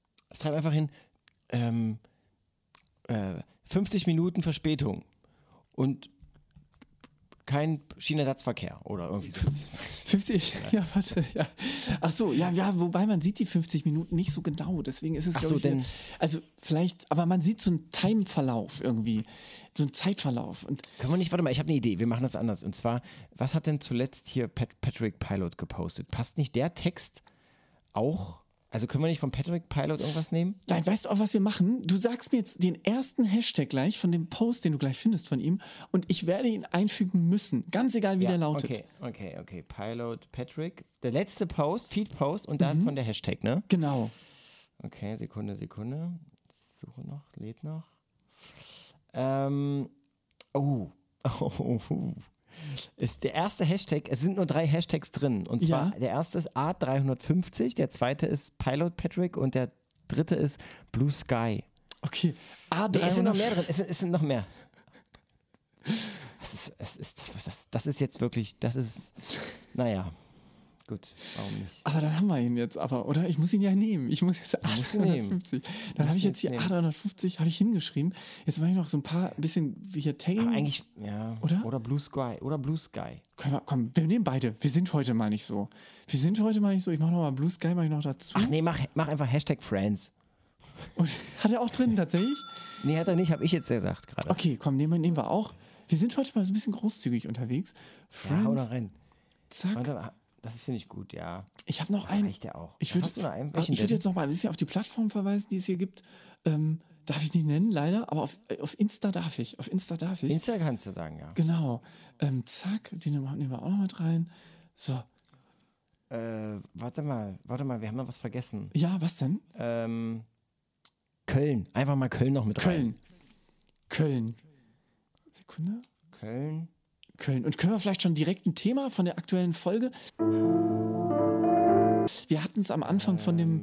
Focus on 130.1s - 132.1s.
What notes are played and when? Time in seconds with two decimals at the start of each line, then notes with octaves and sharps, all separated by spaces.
130.19 A2 E4
130.44 F3
130.69 A2
130.94 F3
131.10 D4
131.18 A2 E4
131.43 F3 F4
131.57 F4
131.67 A2 G4